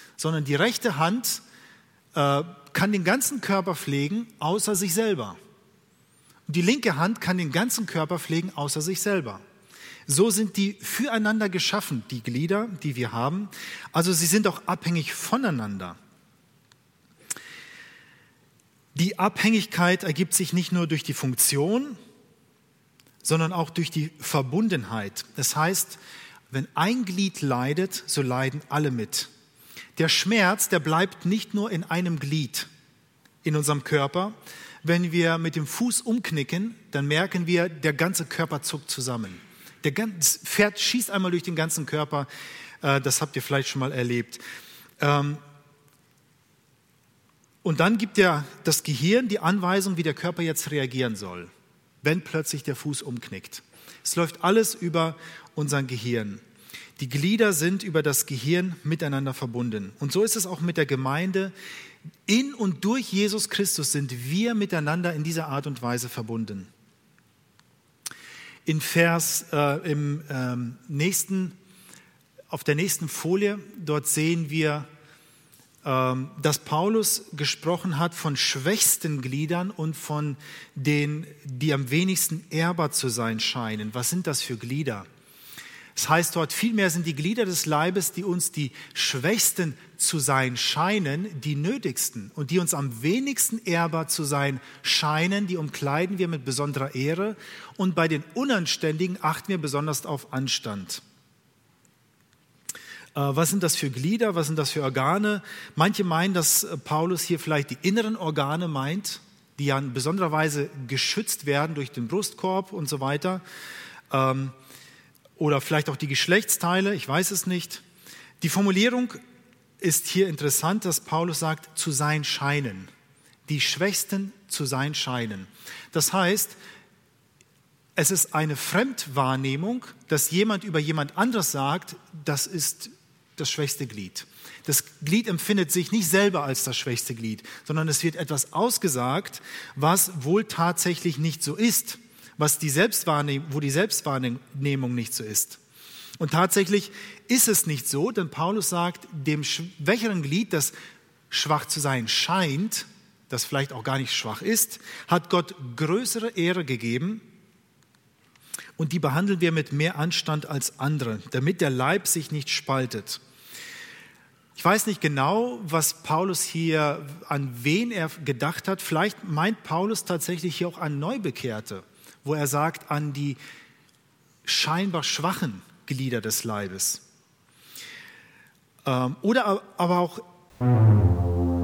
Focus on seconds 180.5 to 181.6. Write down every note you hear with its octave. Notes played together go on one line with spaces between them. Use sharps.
B2
A2
G#2
F2